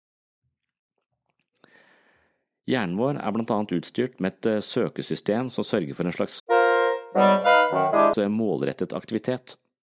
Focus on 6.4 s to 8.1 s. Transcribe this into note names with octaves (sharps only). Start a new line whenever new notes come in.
F4 A#4 C5
G#2 B2 F#3 G3
D#4 B4 F5
F#2 D#3
G#3 D4 E4 G4 G#4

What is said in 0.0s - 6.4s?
Hjernen vår er blant annet utstyrt med et eh, søkesystem som sørger for en slags